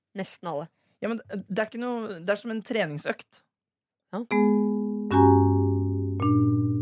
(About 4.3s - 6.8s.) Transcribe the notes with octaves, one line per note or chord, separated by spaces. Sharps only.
G#3 B3 G#4
G2 C#4 F#4 G4 G#5 A#5
A#2 D4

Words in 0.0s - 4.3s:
Nesten alle. Ja, men det er noe Det er som en treningsøkt. Ja.